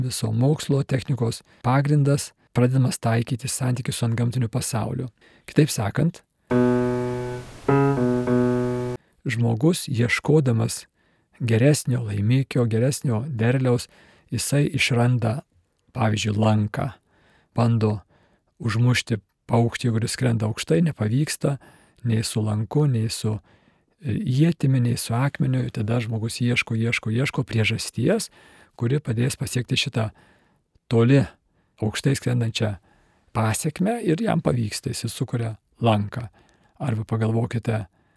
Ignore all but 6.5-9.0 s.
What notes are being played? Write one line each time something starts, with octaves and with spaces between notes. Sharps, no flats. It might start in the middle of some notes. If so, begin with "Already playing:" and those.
B2
C#3
B2
B2